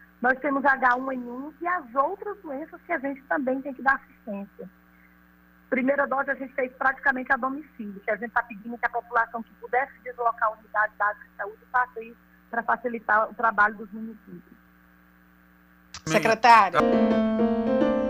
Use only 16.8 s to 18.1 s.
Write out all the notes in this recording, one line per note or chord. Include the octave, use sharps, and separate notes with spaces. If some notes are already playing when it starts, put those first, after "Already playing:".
Already playing: A#3 C4 D4 D#4
A3
A3
A#3
C4
D4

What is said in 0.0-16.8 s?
nós temos H1N1 e as outras doenças que a gente também tem que dar assistência. Primeira dose a gente fez praticamente a domicílio, que a gente está pedindo que a população que pudesse deslocar a unidade básica de saúde faça isso para facilitar o trabalho dos municípios. Secretária.